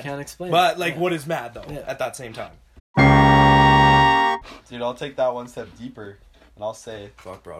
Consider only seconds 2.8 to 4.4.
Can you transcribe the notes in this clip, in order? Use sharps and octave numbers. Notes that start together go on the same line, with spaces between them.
C#2 A#3 C#4 G4 A#5 C#6 C7